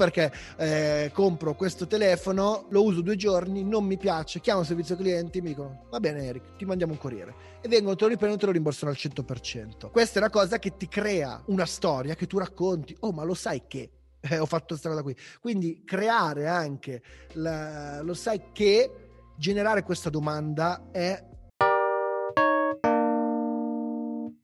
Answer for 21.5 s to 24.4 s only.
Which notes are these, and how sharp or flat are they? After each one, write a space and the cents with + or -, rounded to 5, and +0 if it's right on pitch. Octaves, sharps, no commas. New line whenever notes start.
G4 +0 A#4 +30 D5 +15
D#4 +0 C#5 +0
A#3 +0 D4 +40